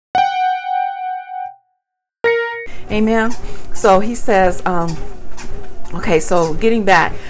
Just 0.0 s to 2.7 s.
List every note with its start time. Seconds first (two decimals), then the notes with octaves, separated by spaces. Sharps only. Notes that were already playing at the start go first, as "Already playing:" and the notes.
0.15 F#5 G5
2.24 A#4 A#6 C#7